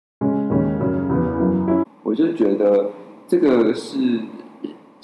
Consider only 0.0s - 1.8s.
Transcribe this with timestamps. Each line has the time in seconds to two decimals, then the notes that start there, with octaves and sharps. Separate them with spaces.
0.21 C#3 G#3 C#4
0.50 D#2 C#3 G#3 C#4
0.80 F#2 C#3 F#3 C#4
1.09 E2 C#3 E3 B3
1.38 F#2 E3 B3
1.68 C#4 E4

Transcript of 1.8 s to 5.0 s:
我就觉得这个是